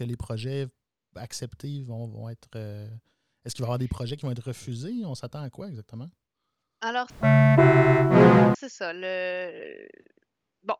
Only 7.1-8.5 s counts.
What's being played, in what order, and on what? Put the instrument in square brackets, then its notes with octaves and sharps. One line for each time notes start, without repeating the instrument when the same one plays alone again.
[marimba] C#3 [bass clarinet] A3
[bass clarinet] C3 [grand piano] E4 F#4
[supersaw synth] B2 F3 G#3 [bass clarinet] F#3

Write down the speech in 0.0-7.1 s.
que les projets acceptés vont, vont être. est-ce qu'il va y avoir des projets qui vont être refusés? On s'attend à quoi exactement? Alors,